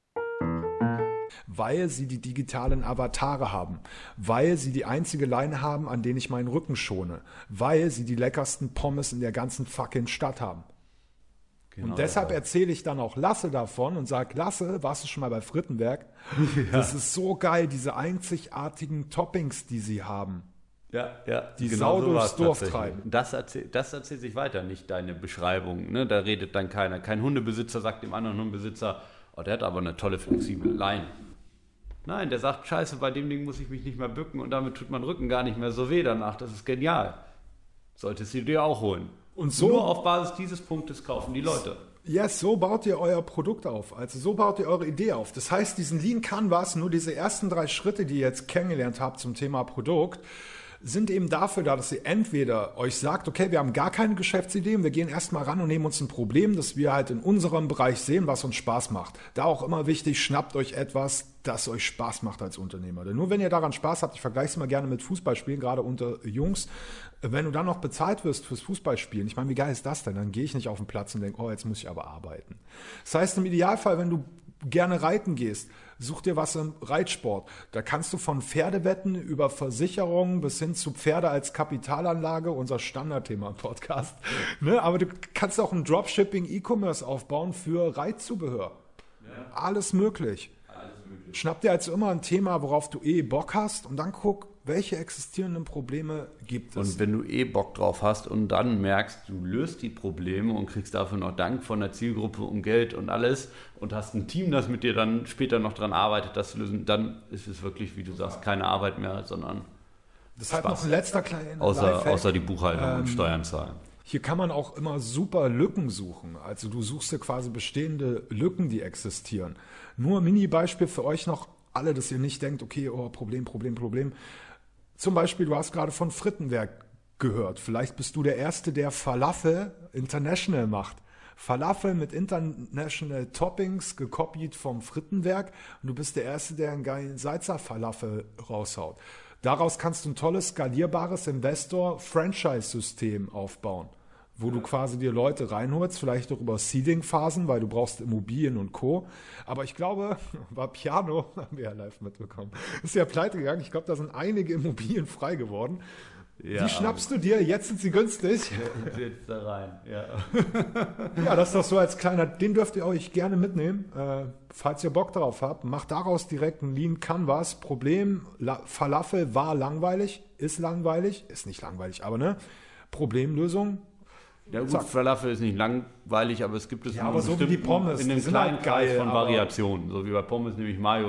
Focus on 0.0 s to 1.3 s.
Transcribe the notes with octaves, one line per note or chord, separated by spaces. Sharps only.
A#4
E2
A4
A#2
A4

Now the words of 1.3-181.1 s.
weil sie die digitalen Avatare haben, weil sie die einzige Leine haben, an denen ich meinen Rücken schone, weil sie die leckersten Pommes in der ganzen fucking Stadt haben. Genau Und deshalb das. erzähle ich dann auch Lasse davon und sage, Lasse, warst du schon mal bei Frittenwerk? Das ist so geil, diese einzigartigen Toppings, die sie haben. Ja, ja. Die Sau so durchs Dorf treiben. Das erzählt, das erzählt sich weiter, nicht deine Beschreibung. Ne? Da redet dann keiner. Kein Hundebesitzer sagt dem anderen Hundebesitzer, oh, der hat aber eine tolle flexible Leine. Nein, der sagt, scheiße, bei dem Ding muss ich mich nicht mehr bücken und damit tut mein Rücken gar nicht mehr so weh danach. Das ist genial. Solltest du dir auch holen. Und so- Nur auf Basis dieses Punktes kaufen die Leute. Yes, so baut ihr euer Produkt auf. Also so baut ihr eure Idee auf. Das heißt, diesen Lean Canvas, nur diese ersten drei Schritte, die ihr jetzt kennengelernt habt zum Thema Produkt, sind eben dafür da, dass ihr entweder euch sagt, okay, wir haben gar keine Geschäftsideen, wir gehen erstmal ran und nehmen uns ein Problem, das wir halt in unserem Bereich sehen, was uns Spaß macht. Da auch immer wichtig, schnappt euch etwas, das euch Spaß macht als Unternehmer. Denn nur wenn ihr daran Spaß habt, ich vergleiche es mal gerne mit Fußballspielen, gerade unter Jungs, wenn du dann noch bezahlt wirst fürs Fußballspielen, ich meine, wie geil ist das denn? Dann gehe ich nicht auf den Platz und denke, oh, jetzt muss ich aber arbeiten. Das heißt, im Idealfall, wenn du gerne reiten gehst, such dir was im Reitsport. Da kannst du von Pferdewetten über Versicherungen bis hin zu Pferde als Kapitalanlage, unser Standardthema im Podcast. Ne? Aber du kannst auch ein Dropshipping E-Commerce aufbauen für Reitzubehör. Alles möglich. Schnapp dir also immer ein Thema, worauf du eh Bock hast und dann guck, welche existierenden Probleme gibt es. Und wenn du eh Bock drauf hast und dann merkst, du löst die Probleme und kriegst dafür noch Dank von der Zielgruppe um Geld und alles und hast ein Team, das mit dir dann später noch dran arbeitet, das zu lösen, dann ist es wirklich, wie du sagst, keine Arbeit mehr, sondern Deshalb Spaß. noch ein letzter kleiner außer, Lifehack. außer die Buchhaltung Ähm, und Steuern zahlen. Hier kann man auch immer super Lücken suchen. Also du suchst dir quasi bestehende Lücken, die existieren. Nur Mini-Beispiel für euch noch alle, dass ihr nicht denkt, okay, oh, Problem, Problem, Problem. Zum Beispiel, du hast gerade von Frittenwerk gehört. Vielleicht bist du der Erste, der Falafel International macht. Falafel mit International Toppings, gekopiert vom Frittenwerk. Und du bist der Erste, der einen geilen Salzer Falafel raushaut. Daraus kannst du ein tolles, skalierbares Investor-Franchise-System aufbauen, wo du quasi dir Leute reinholst, vielleicht auch über Seeding-Phasen, weil du brauchst Immobilien und Co. Aber ich glaube, war Piano, haben wir ja live mitbekommen, ist ja pleite gegangen. Ich glaube, da sind einige Immobilien frei geworden. Ja. Die schnappst du dir, jetzt sind sie günstig. Jetzt da rein, ja. Ja, das ist doch so als kleiner, den dürft ihr euch gerne mitnehmen, äh, falls ihr Bock drauf habt. Macht daraus direkt ein Lean Canvas. Problem, La Falafel war langweilig, ist langweilig, ist nicht langweilig, aber ne, Problemlösung. Ja gut. Falafel ist nicht langweilig, aber es gibt es Ja, in aber so wie die Pommes, in einem kleinen halt Kreis geil, von aber- Variationen, so wie bei Pommes nämlich Mayo